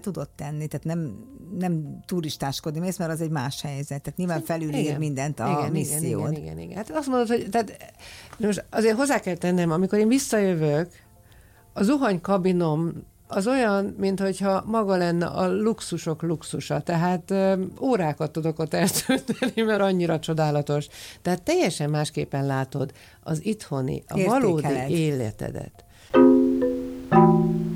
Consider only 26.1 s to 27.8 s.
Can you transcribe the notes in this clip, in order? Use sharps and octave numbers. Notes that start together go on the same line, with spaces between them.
C4 F4 G#4 C5
B4
E3 A3 F4 F#4 G5 B5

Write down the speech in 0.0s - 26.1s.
tudod tenni. Tehát nem, nem turistáskodni mész, mert az egy más helyzet. Tehát nyilván felülír mindent a igen, missziód. Igen, igen, igen. Hát azt mondod, hogy tehát, most azért hozzá kell tennem, amikor én visszajövök, a zuhanykabinom az olyan, mint hogyha maga lenne a luxusok luxusa. Tehát ö, órákat tudok ott eltölteni, mert annyira csodálatos. Tehát teljesen másképpen látod az itthoni, a valódi életedet.